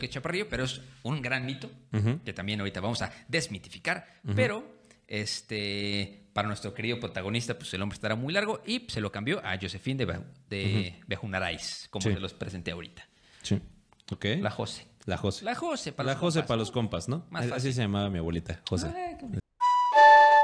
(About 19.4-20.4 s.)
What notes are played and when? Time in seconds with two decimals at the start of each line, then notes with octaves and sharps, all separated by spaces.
19.61 B5
19.95 D5 A5